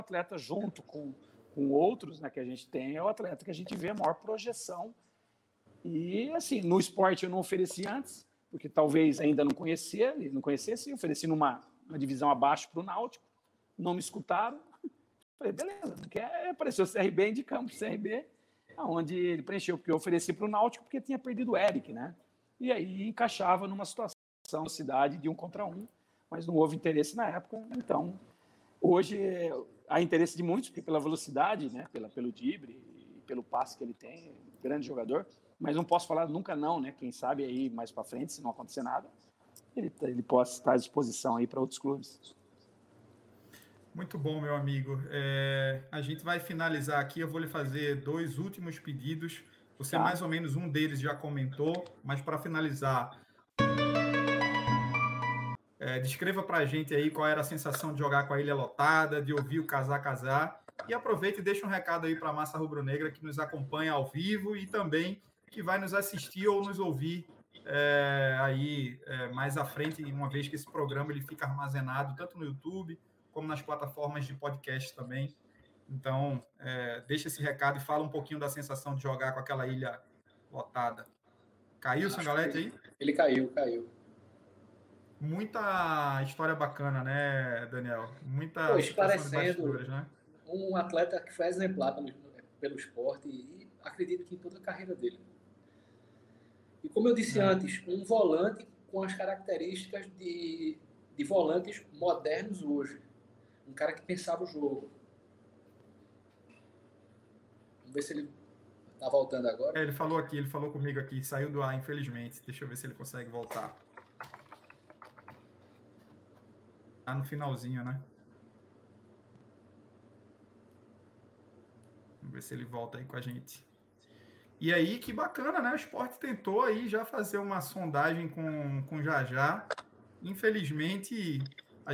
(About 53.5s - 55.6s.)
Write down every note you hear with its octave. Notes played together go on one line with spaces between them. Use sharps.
B2 A3 D4 C#5
D5
E5
C#5
C#5
B5
B5
B2 A3 C#4 B5
D6
B5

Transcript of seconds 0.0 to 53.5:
atleta junto com, com outros né, que a gente tem, é o atleta que a gente vê a maior projeção. E, assim, no esporte eu não ofereci antes, porque talvez ainda não conhecia, não conhecesse, ofereci numa uma divisão abaixo para o Náutico, não me escutaram. Falei, beleza, quer aparecer o CRB, indicamos o CRB, onde ele preencheu, porque eu ofereci para o Náutico porque tinha perdido o Eric, né? E aí encaixava numa situação da cidade de um contra um, mas não houve interesse na época. Então, hoje há interesse de muitos, porque pela velocidade, né? Pela, pelo drible e pelo passe que ele tem, grande jogador. Mas não posso falar nunca não, né? Quem sabe aí mais para frente, se não acontecer nada, ele, ele possa estar à disposição aí para outros clubes. Muito bom, meu amigo. É, a gente vai finalizar aqui. Eu vou lhe fazer dois últimos pedidos. Você, tá. mais ou menos, um deles já comentou, mas para finalizar,